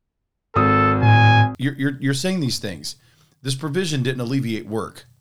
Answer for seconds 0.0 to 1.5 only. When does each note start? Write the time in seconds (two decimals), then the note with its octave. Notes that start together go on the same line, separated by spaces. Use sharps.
0.56 G#1 A4 D#6
1.03 A2 G#5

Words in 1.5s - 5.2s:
You're, you're you're saying these things. This provision didn't alleviate work.